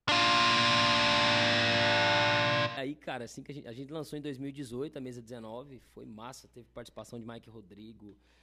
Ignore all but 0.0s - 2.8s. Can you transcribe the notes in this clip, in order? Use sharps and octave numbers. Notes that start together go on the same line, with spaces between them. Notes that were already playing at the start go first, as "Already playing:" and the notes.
D4 F4